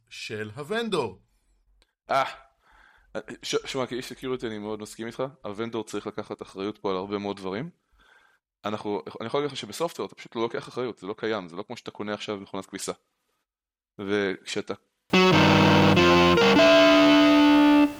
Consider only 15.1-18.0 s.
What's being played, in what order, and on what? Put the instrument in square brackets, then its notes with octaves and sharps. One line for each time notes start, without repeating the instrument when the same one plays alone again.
[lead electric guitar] F#3
G2 D#3
F2 F3
G3 A#4
D4 E5